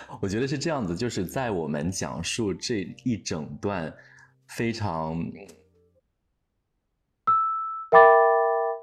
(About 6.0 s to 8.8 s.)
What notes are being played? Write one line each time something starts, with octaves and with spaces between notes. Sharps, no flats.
E6
A#4 E5 G5 B5 D6 A6